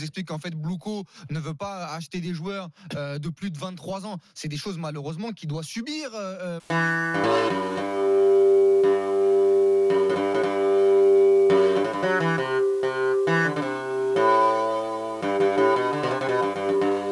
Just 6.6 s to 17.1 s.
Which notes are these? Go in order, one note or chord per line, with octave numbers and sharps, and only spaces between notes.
E3
G2
A2
F#2
G2
G2
F#2
A2
G2
A2
G2
F#2
G2
A2
G2
F#3
E3
C3
C3
E3
D3
D3
C3
A2
G2
G2
A2
B2
D3
B2
C3
C3
B2
G2
G2
F#2
G2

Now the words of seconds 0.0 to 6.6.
explique qu'en fait Blouco ne veut pas acheter des joueurs euh, de plus de 23 ans. C'est des choses malheureusement qu'il doit subir Mm.